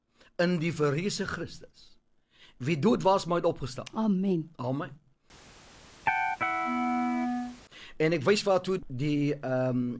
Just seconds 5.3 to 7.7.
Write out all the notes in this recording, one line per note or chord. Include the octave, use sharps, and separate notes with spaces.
F#5 G5 A5
E4 E5 F#5
B3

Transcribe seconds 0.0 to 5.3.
in die verreëse Christus wie dood was maar het opgestaan amen amen